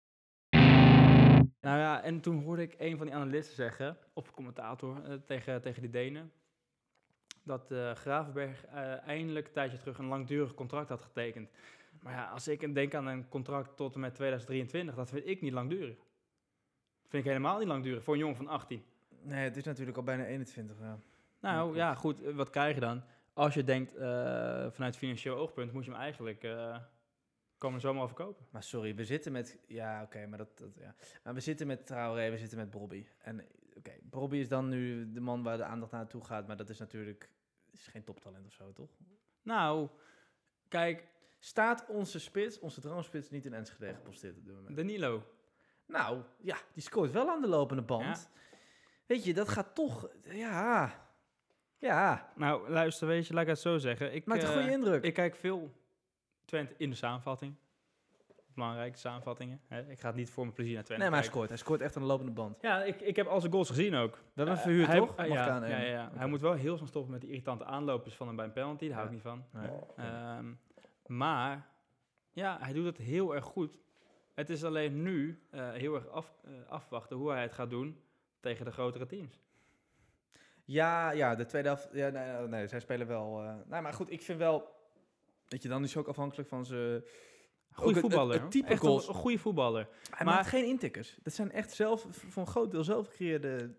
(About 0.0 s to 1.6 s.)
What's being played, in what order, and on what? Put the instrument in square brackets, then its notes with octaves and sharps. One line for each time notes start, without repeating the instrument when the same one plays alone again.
[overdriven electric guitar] D#2 C3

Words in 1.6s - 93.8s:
Nou ja, en toen hoorde ik een van die analisten zeggen, of commentator eh, tegen, tegen die Denen, dat eh, Gravenberg eh, eindelijk een tijdje terug een langdurig contract had getekend. Maar ja, als ik denk aan een contract tot en met 2023, dat vind ik niet langdurig. vind ik helemaal niet langdurig voor een jongen van 18. Nee, het is natuurlijk al bijna 21. Ja. Ja, Nou ja, goed, eh, wat krijg je dan? Als je denkt eh, vanuit financieel oogpunt, moet je hem eigenlijk eh komen zomaar verkopen. Maar sorry, we zitten met... Ja, oké, maar dat, dat... Ja. Maar we zitten met Traoré, we zitten met Bobby. En oké, Bobby is dan nu de man waar de aandacht naartoe gaat. Maar dat is natuurlijk... Is geen toptalent of zo, toch? Nou, kijk, Staat onze spits, onze droomspits, niet in Enschede geposteerd op dit moment? Danilo. Nou, ja, die scoort wel aan de lopende band. Weet je, dat gaat toch... Ja... Ja, Nou, luister, weet je, laat ik het zo zeggen. Ik, maakt een eh, goede indruk. Ik kijk veel Twente in de samenvatting. Belangrijke samenvattingen. Hè. Ik ga het niet voor mijn plezier naar Twente nee, maar hij kijken. scoort. Hij scoort echt aan de lopende band. Ja, ik, ik heb al zijn goals gezien ook. We hebben Eh, verhuurd, hij- toch? eh, ik ja, ja, ja. Hij moet wel heel snel stoppen met die irritante aanloopjes van hem bij een penalty. Daar hou ik niet van. Nee. Ehm, maar ja, hij doet het heel erg goed. Het is alleen nu eh, heel erg af, eh, afwachten hoe hij het gaat doen tegen de grotere teams. Ja, ja, de tweede helft. Ja, nee, nee, nee, zij spelen wel. eh nee, maar goed, ik vind wel. Weet je, dan is hij ook afhankelijk van. Goeie het- voetballer. het type Echt een- goals. een goede voetballer. Hij Maar- maakt geen intikkers. Dat zijn echt zelf, voor een groot deel zelf gecreëerde...